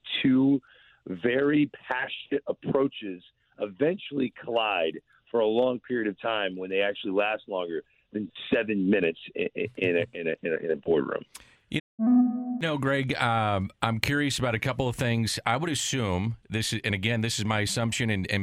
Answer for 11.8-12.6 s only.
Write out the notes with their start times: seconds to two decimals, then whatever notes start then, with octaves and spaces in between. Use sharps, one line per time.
11.99 A3
12.07 B3